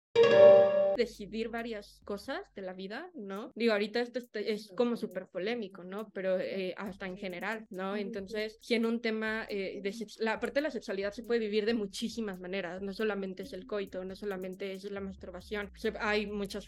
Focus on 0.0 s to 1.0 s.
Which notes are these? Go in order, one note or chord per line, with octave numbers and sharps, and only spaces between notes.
A#4
C#5
G3